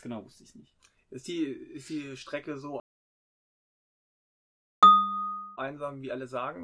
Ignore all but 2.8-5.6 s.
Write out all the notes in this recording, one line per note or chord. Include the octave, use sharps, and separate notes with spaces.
D#6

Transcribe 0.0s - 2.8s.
genau wusste ich nicht. Ist die, ist die Strecke so